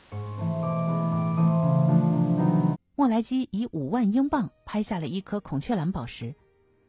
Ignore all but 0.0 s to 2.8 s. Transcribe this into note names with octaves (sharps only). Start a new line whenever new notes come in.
G#2 C#6
E3 A3 C4
B2 D6
G#3 B3 E4
A2 D6
E3 A3 C4 D#6
C#3
F3 A3 D4 F4
C3
D#3 F#3 B3 D#4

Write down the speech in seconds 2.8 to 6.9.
莫莱基以五万英镑拍下了一颗孔雀蓝宝石。